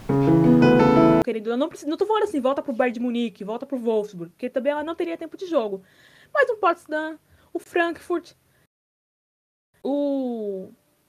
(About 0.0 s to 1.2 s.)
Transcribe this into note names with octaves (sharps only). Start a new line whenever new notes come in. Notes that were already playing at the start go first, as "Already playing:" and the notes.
C#3
E3
B3
D2 B4
C#3 A4
E3 E4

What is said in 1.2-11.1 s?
querendo. Eu não preciso, não tô falando assim, volta pro Bayern de Munique, volta pro Wolfsburg, porque também ela não teria tempo de jogo. Mas o Potsdam, o Frankfurt, o